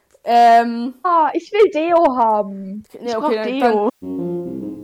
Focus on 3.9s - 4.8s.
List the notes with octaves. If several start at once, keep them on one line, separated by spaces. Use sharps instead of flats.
F#2
F3
C2
G#2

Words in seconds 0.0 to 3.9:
ähm, Ah, ich will Deo haben. nee, ich okay, brauch dann, Deo.